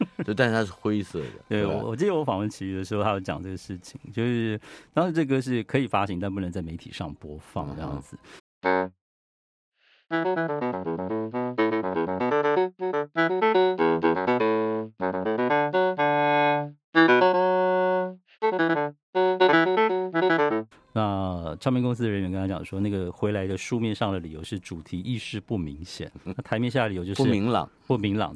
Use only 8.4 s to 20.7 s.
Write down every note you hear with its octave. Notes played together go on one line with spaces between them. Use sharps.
F#2
E3
F#3
E3
D3
B2
F#2
E2
F#2
A2
B2
A2
A2
F#2
E2
F#2
B2
D3
D3
F#3
F#3
D3
E3
F#3
A3
F#3
E2
E2
F#2
B2
A2
F#2
F#2
A2
B2
D3
F#3
D3
E3
B2
F#3
F#3
A3
F#3
E3
E3
D3
F#3
F#3
D3
E3
F#3
A3
F#3
E3
F#3
E3
D3
A2